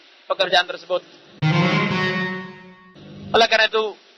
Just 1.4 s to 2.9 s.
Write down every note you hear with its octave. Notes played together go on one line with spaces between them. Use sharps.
D#3
F3
F#3
G#3
F#3